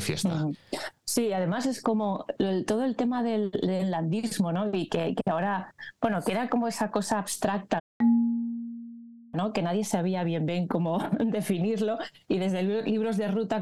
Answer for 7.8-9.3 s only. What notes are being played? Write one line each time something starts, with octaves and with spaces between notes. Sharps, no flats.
A#3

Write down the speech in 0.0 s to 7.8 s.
fiesta! Sí, además es como todo el tema del, landismo, ¿no? Y que, ahora, bueno, que era como esa cosa abstracta,